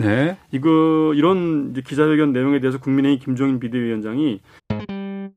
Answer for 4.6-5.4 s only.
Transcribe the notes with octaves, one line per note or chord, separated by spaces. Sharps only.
G#2
G#3
G3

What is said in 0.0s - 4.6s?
네. 이거 이런 기자회견 내용에 대해서 국민의힘 김종인 비대위원장이